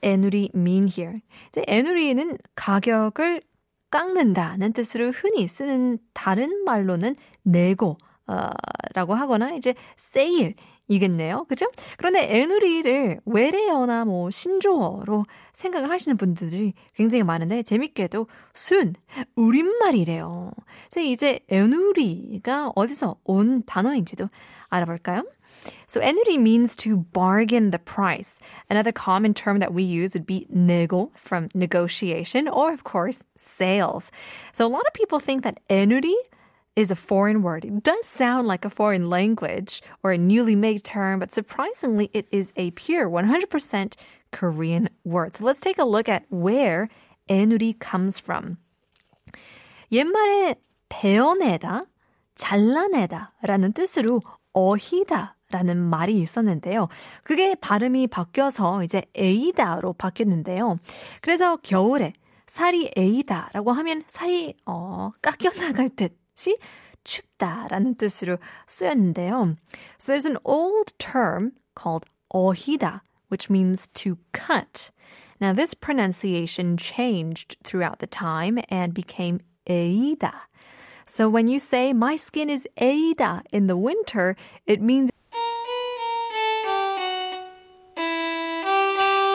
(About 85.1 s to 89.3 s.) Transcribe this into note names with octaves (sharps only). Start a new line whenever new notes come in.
A#4
B4
A#4
A4
G4
F#4
E4
G4
G4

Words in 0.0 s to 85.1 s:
애누리 mean here? 이제 애누리는 가격을 깎는다는 뜻으로 흔히 쓰는 다른 말로는 내고 어, 라고 하거나 이제 세일 이겠네요. 그죠? 그런데 애누리를 외래어나 뭐 신조어로 생각을 하시는 분들이 굉장히 많은데 재밌게도 순 우리말이래요. 이제 애누리가 어디서 온 단어인지도 알아볼까요? So 애누리 means to bargain the price. Another common term that we use would be nego from negotiation or of course sales. So a lot of people think that 애누리 is a foreign word. It does sound like a foreign language or a newly made term, but surprisingly it is a pure 100% Korean word. So let's take a look at where 애누리 comes from. 옛말에 베어내다, 잘라내다 라는 뜻으로 어히다 라는 말이 있었는데요. 그게 발음이 바뀌어서 이제 에이다로 바뀌었는데요. 그래서 겨울에 살이 에이다라고 하면 살이 어, 깎여 나갈 듯이 춥다라는 뜻으로 쓰였는데요. So there's an old term called 어히다, which means to cut. Now this pronunciation changed throughout the time and became 에이다. So when you say my skin is 에이다 in the winter, it means